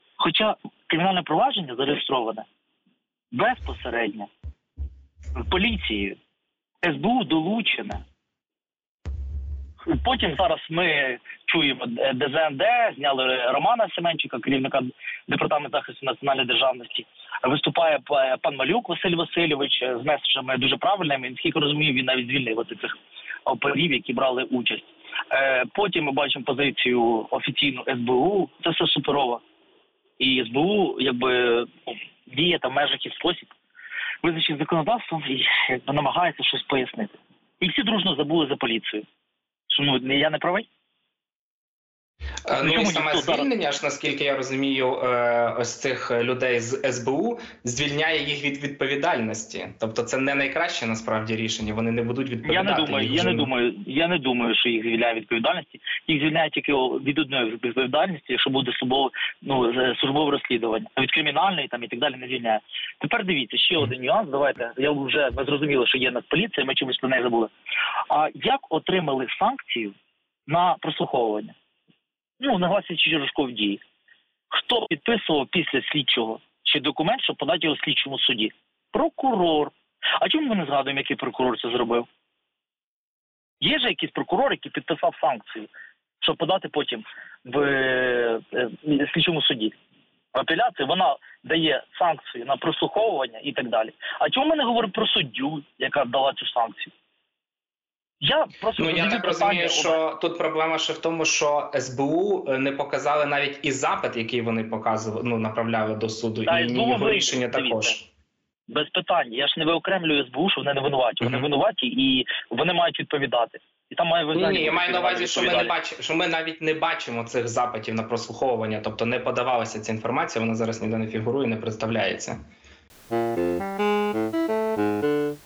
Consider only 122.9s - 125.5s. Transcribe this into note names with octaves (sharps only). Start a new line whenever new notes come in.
A#2
F2
G3
G#3
A2
E4
A3
G#2
D3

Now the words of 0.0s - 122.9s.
Хоча кримінальне провадження зареєстроване безпосередньо поліцією, СБУ долучене. Потім зараз ми чуємо ДЗНД, зняли Романа Семенчика, керівника департаменту захисту національної державності. Виступає пан Малюк Василь Васильович з меседжами дуже правильними. Наскільки розумію, він навіть звільнив цих оперів, які брали участь. Е, потім ми бачимо позицію офіційну СБУ. Це все суперово. І СБУ якби ну, діє там в межах і спосіб, визначив законодавством і намагається щось пояснити. І всі дружно забули за поліцію. Ну, я не правий? Е, ну і саме звільнення ж, наскільки я розумію, е, ось цих людей з СБУ звільняє їх від відповідальності. Тобто, це не найкраще насправді рішення. Вони не будуть відповідати. Я не думаю. Я не думаю. Я не думаю, що їх звільняє відповідальності. Їх звільняє тільки від одної відповідальності, якщо буде службове ну службове розслідування, від кримінальної там і так далі не звільняє. Тепер дивіться ще один нюанс. Давайте я вже ми зрозуміли, що є Нацполіція, Ми чомусь про неї забули. А як отримали санкцію на прослуховування? Ну, нагласять Рожков дії. Хто підписував після слідчого чи документ, щоб подати його слідчому суді? Прокурор. А чому ми не згадуємо, який прокурор це зробив? Є ж якийсь прокурор, який підписав санкцію, щоб подати потім в е, слідчому суді. Апеляція вона дає санкцію на прослуховування і так далі. А чому ми не говоримо про суддю, яка дала цю санкцію? Я просто ну я так розумію, що тут проблема ще в тому, що СБУ е, не показали навіть і запит, який вони показували, ну направляли до суду, Та, і його рішення також. Без питань. Я ж не виокремлюю СБУ, що вони не винуваті. Вони mm-hmm. винуваті і вони мають відповідати. І там має Ні, ні, я маю на увазі, що ми не бачимо, що ми навіть не бачимо цих запитів на прослуховування, тобто не подавалася ця інформація, вона зараз ніде не фігурує, не представляється.